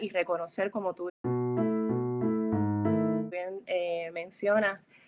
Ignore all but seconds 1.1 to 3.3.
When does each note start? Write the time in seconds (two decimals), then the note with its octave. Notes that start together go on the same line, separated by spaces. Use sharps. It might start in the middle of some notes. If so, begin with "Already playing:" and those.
1.24 B2
1.57 A3 E4
1.89 B2
2.21 A3 E4
2.52 G#2
2.85 D#3 A3 E4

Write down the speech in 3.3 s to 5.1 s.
bien eh, mencionas,